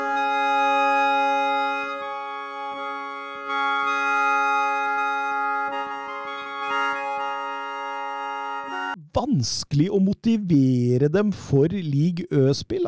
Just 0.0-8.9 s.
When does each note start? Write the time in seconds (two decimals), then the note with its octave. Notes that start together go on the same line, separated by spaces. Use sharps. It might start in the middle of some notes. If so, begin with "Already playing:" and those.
Already playing: C#4 G#4
0.16 D#6
1.88 D#6
2.01 C#6
2.75 C#4 G#4
3.49 C#6
3.86 D#6
4.97 D#6
5.71 C#4 G#4 A#5
5.90 A#5
6.08 C6
6.26 C#6
6.37 D#6
6.45 C#6
6.62 G#5
6.70 A#5
6.95 G#5
7.19 A#5
8.67 C#4 F#4